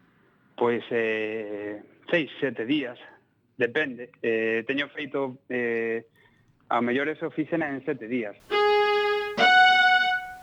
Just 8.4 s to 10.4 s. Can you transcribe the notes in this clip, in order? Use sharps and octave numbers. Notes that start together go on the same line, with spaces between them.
G#4
F#5